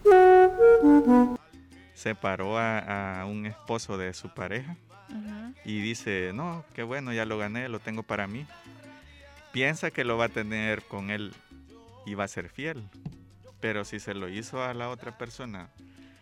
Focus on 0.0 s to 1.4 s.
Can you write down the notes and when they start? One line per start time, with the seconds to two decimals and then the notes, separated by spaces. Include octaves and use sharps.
0.05 G#4
0.11 F#4
0.59 A#4
0.82 D4
1.06 B3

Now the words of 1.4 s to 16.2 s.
separó a, a un esposo de su pareja y dice, no, qué bueno, ya lo gané, lo tengo para mí. Piensa que lo va a tener con él y va a ser fiel. Pero si se lo hizo a la otra persona,